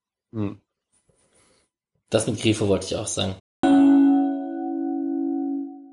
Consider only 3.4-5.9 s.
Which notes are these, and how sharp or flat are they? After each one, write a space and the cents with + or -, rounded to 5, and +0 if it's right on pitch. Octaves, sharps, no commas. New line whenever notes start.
C#4 +0 E4 +0 F#5 +5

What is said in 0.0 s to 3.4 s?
Hm. Das mit Grifo wollte ich auch sagen.